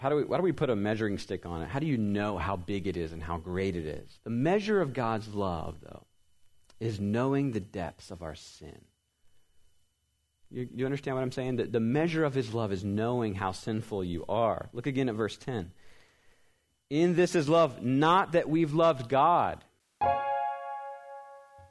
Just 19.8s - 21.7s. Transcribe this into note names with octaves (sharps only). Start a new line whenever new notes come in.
C#5 F5 G#5